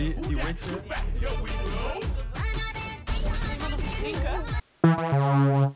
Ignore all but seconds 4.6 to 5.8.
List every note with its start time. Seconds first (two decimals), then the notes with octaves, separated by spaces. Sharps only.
4.84 E3
4.98 E3
5.12 C#3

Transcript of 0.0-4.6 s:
Die, die Witcher, Drinken?